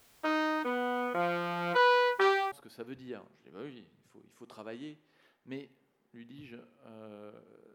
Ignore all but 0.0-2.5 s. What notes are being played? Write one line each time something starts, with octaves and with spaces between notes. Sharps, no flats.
D#4
B3
F3
B4
G4